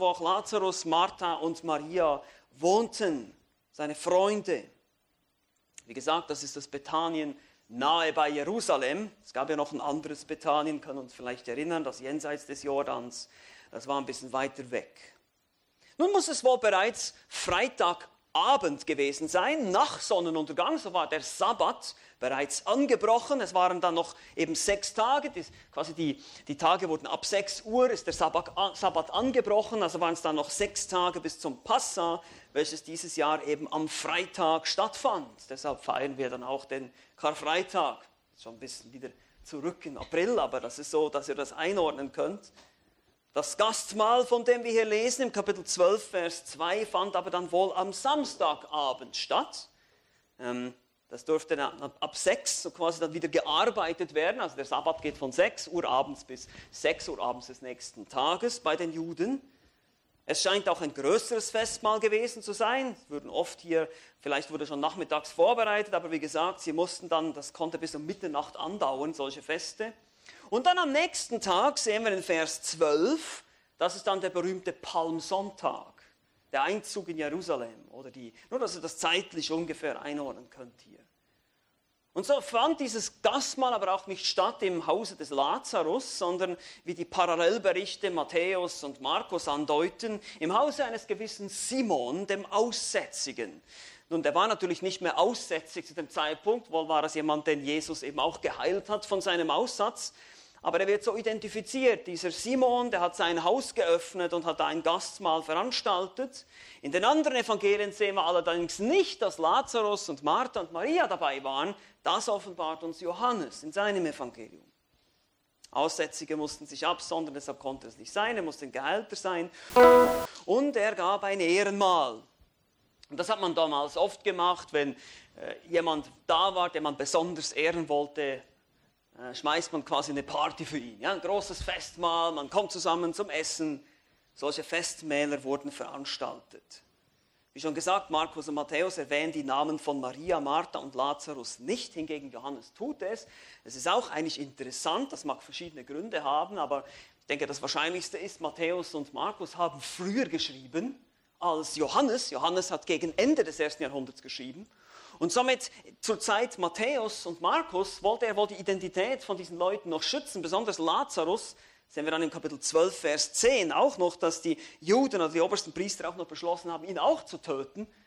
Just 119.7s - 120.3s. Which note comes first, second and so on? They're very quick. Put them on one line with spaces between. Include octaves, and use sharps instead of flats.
B3 B4 E4